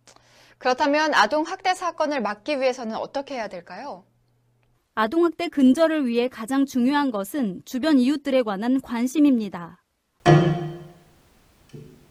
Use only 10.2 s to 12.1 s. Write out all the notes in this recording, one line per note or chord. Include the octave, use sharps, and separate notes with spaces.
D#3 F3